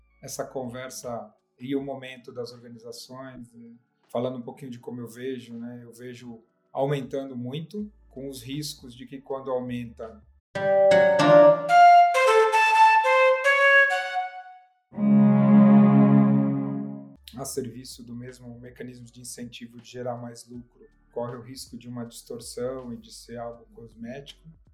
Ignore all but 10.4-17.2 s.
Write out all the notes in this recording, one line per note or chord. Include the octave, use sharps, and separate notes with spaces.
G3
F#3 F#5
E3 D4 F4 A#5
F5
C5
A4
A5
A5
C5
C#5
F#5
C#3 F#3 G#3